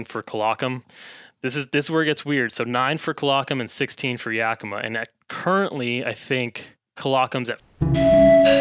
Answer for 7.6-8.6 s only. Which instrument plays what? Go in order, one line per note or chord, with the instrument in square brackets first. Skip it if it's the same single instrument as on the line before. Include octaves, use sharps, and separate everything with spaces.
[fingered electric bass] C#2 C#3 E3
[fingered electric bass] C2 C#4 [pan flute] E5
[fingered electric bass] G3 C#4
[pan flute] C#5